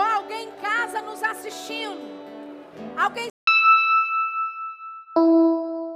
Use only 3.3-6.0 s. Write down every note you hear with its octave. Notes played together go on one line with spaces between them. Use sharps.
E6
E4